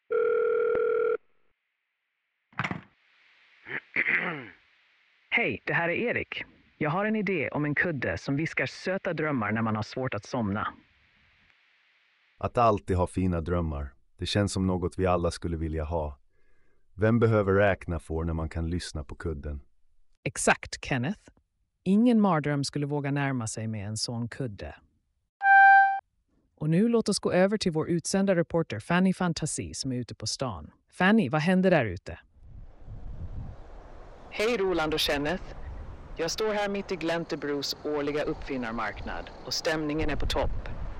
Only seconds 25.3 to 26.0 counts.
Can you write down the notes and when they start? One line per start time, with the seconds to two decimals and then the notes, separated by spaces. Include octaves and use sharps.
25.44 G5